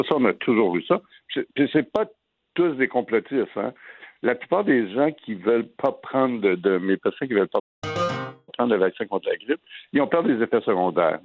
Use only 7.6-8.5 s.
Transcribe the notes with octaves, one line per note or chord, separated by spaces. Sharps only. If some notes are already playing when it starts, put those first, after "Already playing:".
D#3
F3
C3 D#3